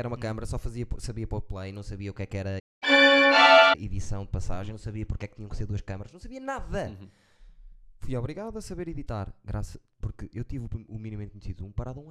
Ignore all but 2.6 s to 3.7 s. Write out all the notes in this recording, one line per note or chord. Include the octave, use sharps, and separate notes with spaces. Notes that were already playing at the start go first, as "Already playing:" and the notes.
C#4 F#6 A6 D7
E5 F#5 A5 D6 F6